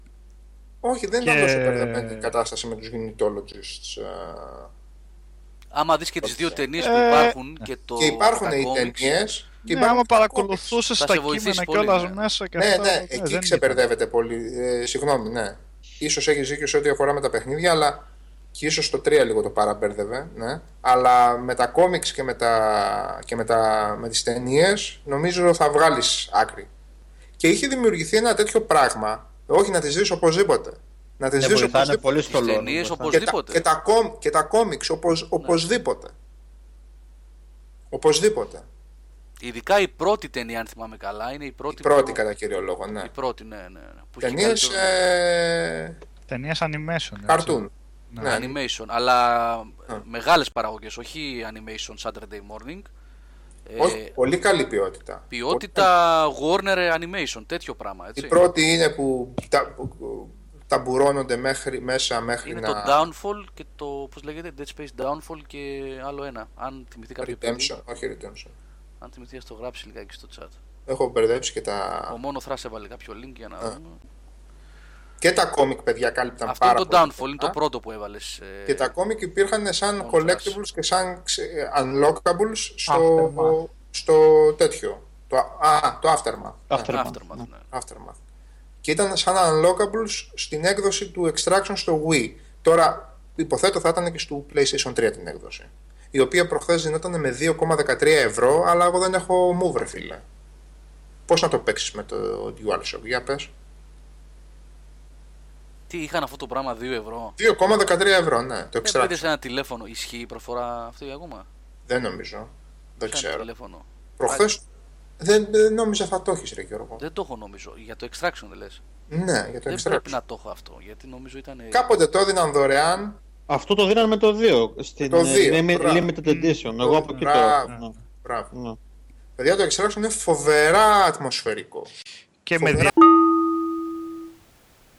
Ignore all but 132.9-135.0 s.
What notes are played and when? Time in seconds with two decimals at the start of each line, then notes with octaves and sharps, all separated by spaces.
132.97 E4 D#6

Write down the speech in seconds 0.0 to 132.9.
όχι, δεν ήταν Και- τόσο μπερδεμένη η κατάσταση με τους Unitologists. α, Άμα δεις και τις δύο ταινίες που Ε, υπάρχουν και το και υπάρχουν τα οι comics, ταινίες. Και ναι, άμα παρακολουθούσες Θα τα σε βοηθήσει κείμενα πολύ, κιόλας ναι. μέσα και Ναι, αυτά, ναι, εκεί δεν ήταν. ξεπερδεύεται πολύ. Ε, συγγνώμη, ναι. Ίσως έχεις δίκιο σε ό,τι αφορά με τα παιχνίδια, αλλά και ίσως το 3 λίγο το παραμπέρδευε, ναι. Αλλά με τα κόμιξ και με, τα, και με, τα, με τις ταινίες νομίζω θα βγάλεις άκρη. Και είχε δημιουργηθεί ένα τέτοιο πράγμα, όχι να τις δεις οπωσδήποτε. Να τις Δεν δεις βοηθάνε οπωσδήποτε. πολύ στο Τις λόγο. ταινίες βοηθάνε. Και τα, οπωσδήποτε. και, τα κόμ, και τα κόμιξ οπωσ, οπωσδήποτε. Οπωσδήποτε. Ειδικά η πρώτη ταινία, αν θυμάμαι καλά, είναι η πρώτη. Η πρώτη που... κατά κύριο λόγο, ναι. Η πρώτη, ναι, ναι. ναι. Που είχε Ταινίες καλύτερο ε, Ταινίες animation. έτσι. cartoon. Ναι. Ναι. animation, αλλά Α. μεγάλες παραγωγές, όχι animation Saturday morning. Ε, Όχι, πολύ καλή ποιότητα. ποιότητα Warner Animation, τέτοιο πράγμα, έτσι. Η πρώτη είναι που τα, που ταμπουρώνονται μέχρι, μέσα μέχρι Είναι να... το Downfall και το, πώς λέγεται, Dead Space Downfall και άλλο ένα, αν θυμηθεί κάποιο παιδί. Redemption, όχι Redemption. Αν θυμηθεί, ας το γράψει λιγάκι στο chat. Έχω μπερδέψει και τα, Ο μόνο Θράς έβαλε κάποιο link για να Α. δούμε. Και τα κόμικ, παιδιά, κάλυπταν Αυτό είναι πάρα το πολύ. downfall, είναι το πρώτο που έβαλες. Και τα κόμικ υπήρχαν σαν Contrast. collectibles και σαν ξε- unlockables στο, Aftermath. στο τέτοιο. Το, α, το Aftermath. Ναι, Aftermath. Aftermath, ναι. Aftermath. Και ήταν σαν unlockables στην έκδοση του Extraction στο Wii. Τώρα, υποθέτω θα ήταν και στο PlayStation 3 την έκδοση. Η οποία προχθές δινόταν με 2,13 ευρώ, αλλά εγώ δεν έχω move, ρε φίλε. Πώς να το παίξεις με το DualShock, για πες. Τι είχαν αυτό το πράγμα 2 ευρώ. 2,13 ευρώ, ναι, το Δεν πήρε Extraction. σε ένα τηλέφωνο. Ισχύει η προφορά αυτή ακόμα. Δεν νομίζω. Δεν Σε ένα ξέρω. τηλέφωνο. Προχθές δεν, δεν νόμιζα θα το έχεις, ρε Γιώργο. Δεν το έχω νομίζω. Για το extraction δεν λες. Ναι, για το Δεν Extraction. πρέπει να το έχω αυτό. Γιατί νομίζω ήταν. Κάποτε το έδιναν δωρεάν. Αυτό το δίνανε με το 2. Στην Το ε, δύο, limi- μπράβο. Limited Edition. Εγώ από εκεί το Μπράβο. έχω. ναι. Μπράβο. Ναι. Παιδιά, το Extraction είναι φοβερά ατμοσφαιρικό. Και με Φοβερά.